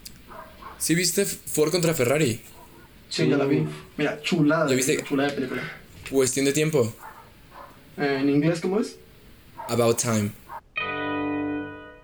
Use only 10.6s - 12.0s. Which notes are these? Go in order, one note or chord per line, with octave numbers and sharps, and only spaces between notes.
G2 D3 B4 D#5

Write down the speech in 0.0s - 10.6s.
¿Sí viste Ford contra Ferrari? sí, ya la vi. Mira, chulada. ¿Ya viste? Chulada de película. Cuestión de tiempo. Eh, ¿En inglés cómo es? About Time.